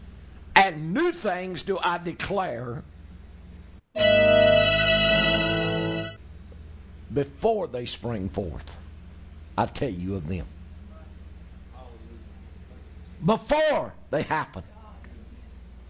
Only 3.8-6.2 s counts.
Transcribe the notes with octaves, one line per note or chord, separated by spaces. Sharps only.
G#1 D#2 A#3 D#5 E5 F#6
A2 E3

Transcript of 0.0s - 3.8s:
and new things do I declare